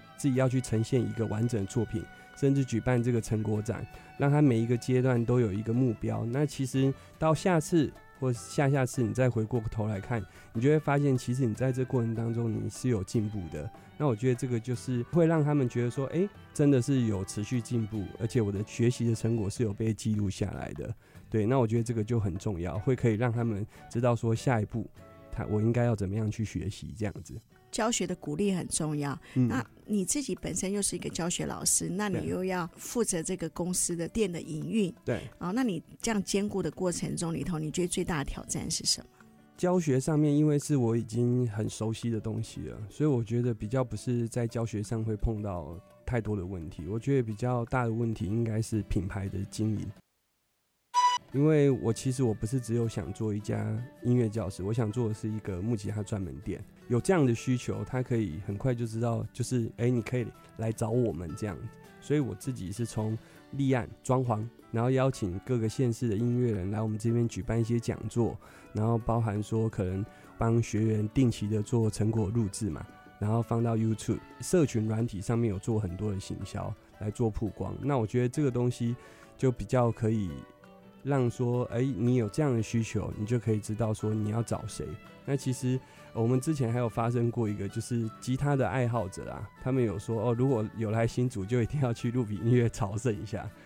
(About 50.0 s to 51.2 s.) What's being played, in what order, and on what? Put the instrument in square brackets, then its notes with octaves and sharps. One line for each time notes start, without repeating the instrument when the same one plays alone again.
[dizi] B5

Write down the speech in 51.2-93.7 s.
因为我其实我不是只有想做一家音乐教室，我想做的是一个木吉他专门店。有这样的需求，他可以很快就知道，就是哎，你可以来找我们这样。所以我自己是从立案、装潢，然后邀请各个县市的音乐人来我们这边举办一些讲座，然后包含说可能帮学员定期的做成果录制嘛，然后放到 YouTube 社群软体上面有做很多的行销来做曝光。那我觉得这个东西就比较可以。让说，哎、你有这样的需求，你就可以知道说你要找谁。那其实我们之前还有发生过一个，就是吉他的爱好者啊，他们有说哦，如果有来新竹，就一定要去露比音乐朝圣一下。